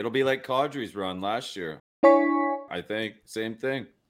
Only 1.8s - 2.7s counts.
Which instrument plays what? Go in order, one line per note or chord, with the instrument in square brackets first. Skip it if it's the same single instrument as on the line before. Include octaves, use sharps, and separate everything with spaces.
[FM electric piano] D4 E4 C#5 G#5 C#6 B6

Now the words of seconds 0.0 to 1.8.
It'll be like Kadri's run last year.